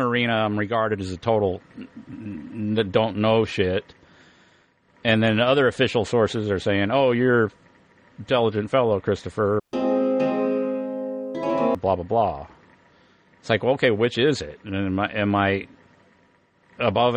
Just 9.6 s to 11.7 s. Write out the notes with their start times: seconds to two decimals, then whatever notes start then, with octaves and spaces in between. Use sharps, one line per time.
9.73 G#3 C4
10.20 G#3 C4
11.35 E4
11.43 C#4
11.50 C4
11.58 A#3